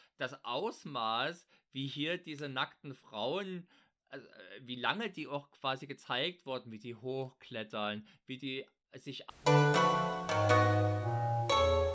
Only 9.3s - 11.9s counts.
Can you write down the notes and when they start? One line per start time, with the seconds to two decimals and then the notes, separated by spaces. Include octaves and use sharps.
9.46 D3 D4 B4
9.74 F3 A3 F#4 B5
10.29 G#2 D#3 F#3
10.49 B3 F#4 D#5
11.01 A#2
11.49 E2 A4 C#5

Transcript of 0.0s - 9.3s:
das Ausmaß, wie hier diese nackten Frauen also, äh, wie lange die auch quasi gezeigt wurden, wie die hochklettern, wie die sich